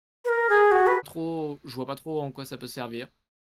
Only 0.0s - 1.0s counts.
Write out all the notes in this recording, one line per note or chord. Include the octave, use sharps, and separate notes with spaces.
B4
A#4
G#4
F#4
B4